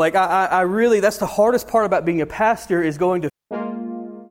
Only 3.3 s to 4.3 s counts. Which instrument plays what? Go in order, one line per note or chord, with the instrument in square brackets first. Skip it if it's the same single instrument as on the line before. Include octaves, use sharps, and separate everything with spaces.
[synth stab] G#3 A#3 F4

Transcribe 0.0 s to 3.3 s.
Like, I, I really, that's the hardest part about being a pastor is going to